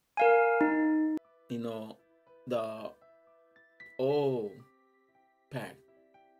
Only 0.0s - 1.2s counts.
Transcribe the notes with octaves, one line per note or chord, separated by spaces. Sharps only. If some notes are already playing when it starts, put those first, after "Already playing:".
A#4 F5 G#5
D#4